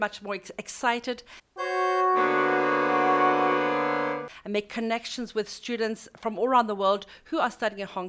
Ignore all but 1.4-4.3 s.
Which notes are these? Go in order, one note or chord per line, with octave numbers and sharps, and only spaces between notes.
F#4 C5 C#5 G6
D3 A#3 B3 C5 C#5